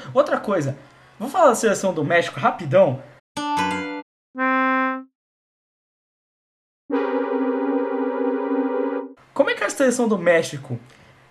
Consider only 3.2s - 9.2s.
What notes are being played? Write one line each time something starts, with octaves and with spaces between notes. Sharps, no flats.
D4
F#2 B4
F5
C4
C4 C#4 G4 G#4 A#4 B4